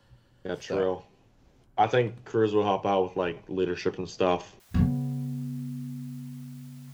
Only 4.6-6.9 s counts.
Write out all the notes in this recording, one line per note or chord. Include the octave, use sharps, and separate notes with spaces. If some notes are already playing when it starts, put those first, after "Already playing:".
C#3 B3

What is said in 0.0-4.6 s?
Yeah, true. I think Cruz will help out with like leadership and stuff.